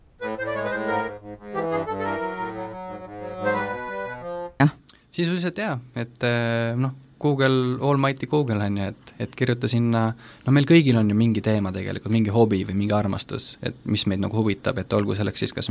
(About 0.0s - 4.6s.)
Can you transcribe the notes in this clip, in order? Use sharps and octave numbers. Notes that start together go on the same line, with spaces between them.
A2 B4
A2 C5
D5
G#3 C#5
B4
A2 C5
G#2 A#4
G#2
G#2
G#2
E3 G4
G2 G#4
G2 A4
A4
E3 A#4
F#3
A2
F#3
F#3
G#2
G#2
F#3
G#2
C5
G3 B4
B2
G3
B2
F3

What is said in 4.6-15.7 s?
jah? sisuliselt jaa, et eh, noh, Google, almighty Google on ju, et, et kirjuta sinna, no meil kõigil on ju mingi teema tegelikult, mingi hobi või mingi armastus, et mis meid nagu huvitab, et olgu selleks siis kas